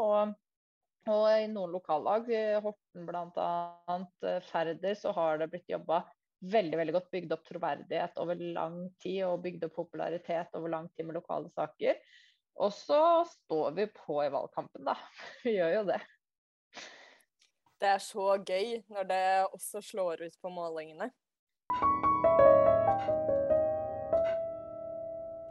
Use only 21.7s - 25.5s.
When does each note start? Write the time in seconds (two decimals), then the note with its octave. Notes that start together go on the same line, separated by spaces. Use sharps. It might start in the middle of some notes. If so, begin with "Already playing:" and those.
Already playing: B5
21.82 C#6
22.03 C#6
22.24 E5
22.39 C#5
22.45 D#5
22.66 E5
22.87 G5
23.08 D#5
23.28 C#5
23.50 D#5
24.13 E5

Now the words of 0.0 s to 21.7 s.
Og, og i noen lokallag, Horten bl.a., Færder, så har det blitt jobba veldig veldig godt bygd opp troverdighet over lang tid og bygd opp popularitet over lang tid med lokale saker. Og så står vi på i valgkampen, da. Vi gjør jo det. Det er så gøy når det også slår ut på målingene.